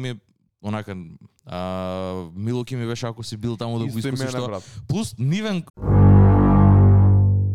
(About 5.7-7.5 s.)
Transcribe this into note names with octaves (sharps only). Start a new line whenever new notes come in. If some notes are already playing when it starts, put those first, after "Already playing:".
G1 G2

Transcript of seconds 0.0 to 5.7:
ми е онака а, Милоки ми беше ако си бил таму да го искусиш тоа. брат. Плюс нивен